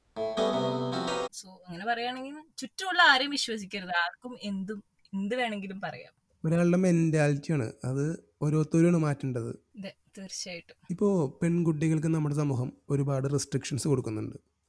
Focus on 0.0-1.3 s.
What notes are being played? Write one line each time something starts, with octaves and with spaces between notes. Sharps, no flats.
A2
G3 A3 B3 C#4 G#4 D#5
C3 B3
F3 C4 C#4 F#4
D#4 G4 B4 C#5 D#5 F5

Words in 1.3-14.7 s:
സോ അങ്ങനെ പറയുകയാണെങ്കിൽ ചുറ്റുമുള്ള ആരെയും വിശ്വസിക്കരുത്. ആർക്കും എന്തും എന്ത് വേണമെങ്കിലും പറയാം. ഒരാളുടെ മെന്റാലിറ്റിയാണ് അത് ഓരോരുത്തരും മാറ്റേണ്ടത്. തീർച്ചയായിട്ടും. ഇപ്പോൾ പെൺകുട്ടികൾക്ക് നമ്മുടെ സമൂഹം ഒരുപാട് റെസ്ട്രിക്ഷൻസ് കൊടുക്കുന്നുണ്ട്.